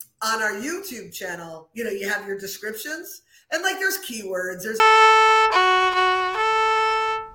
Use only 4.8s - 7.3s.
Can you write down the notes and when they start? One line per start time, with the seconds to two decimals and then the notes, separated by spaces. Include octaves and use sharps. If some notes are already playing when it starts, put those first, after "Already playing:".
Already playing: A4
5.53 F#4
5.95 F#4
6.37 A4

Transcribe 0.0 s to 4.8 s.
on our YouTube channel, you know, you have your descriptions and like there's keywords, there's